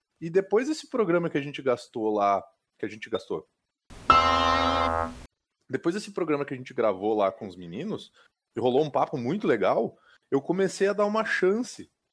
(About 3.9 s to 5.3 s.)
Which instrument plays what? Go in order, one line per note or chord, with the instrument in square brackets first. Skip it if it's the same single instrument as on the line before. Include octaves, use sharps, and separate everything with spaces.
[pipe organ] E2 [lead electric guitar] C4 [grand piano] E6